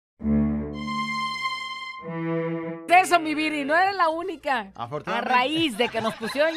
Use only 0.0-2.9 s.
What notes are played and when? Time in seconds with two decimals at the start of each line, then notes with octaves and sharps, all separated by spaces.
0.22 D2
0.79 C6
2.04 E3